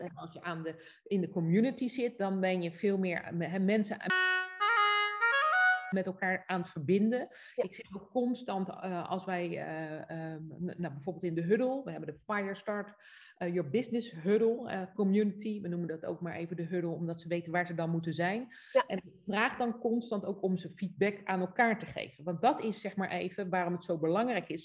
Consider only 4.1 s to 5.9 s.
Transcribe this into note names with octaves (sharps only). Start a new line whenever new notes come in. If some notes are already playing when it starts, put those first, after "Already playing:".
Already playing: F#4
G#4
A#4
G#4
A#4
C#5
D#5
F#5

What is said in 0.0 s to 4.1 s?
En als je aan de, in de community zit, dan ben je veel meer mensen